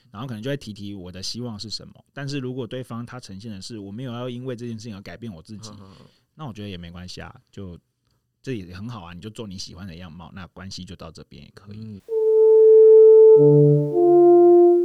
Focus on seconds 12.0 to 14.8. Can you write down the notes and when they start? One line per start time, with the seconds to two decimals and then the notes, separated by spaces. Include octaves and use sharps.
12.11 A4
13.38 D3
13.94 F4